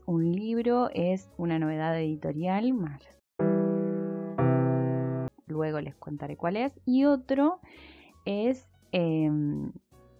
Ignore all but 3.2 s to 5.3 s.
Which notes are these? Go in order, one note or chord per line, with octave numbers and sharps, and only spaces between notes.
E3 G3
C3 E3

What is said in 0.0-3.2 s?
Un libro es una novedad editorial, más